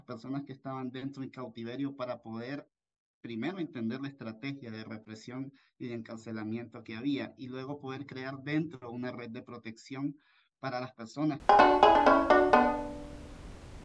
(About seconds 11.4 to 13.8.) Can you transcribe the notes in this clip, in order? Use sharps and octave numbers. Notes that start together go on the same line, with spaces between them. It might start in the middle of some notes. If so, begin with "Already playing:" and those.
G#4
D4 F#4
E4 G#4
D4
C#4 E4
D4 F#4
B3 D4